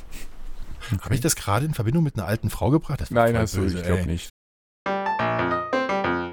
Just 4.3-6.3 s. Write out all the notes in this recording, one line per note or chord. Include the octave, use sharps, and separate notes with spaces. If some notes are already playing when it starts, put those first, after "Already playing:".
G3
A5
A#1
F2
D#5
C4
G3
F2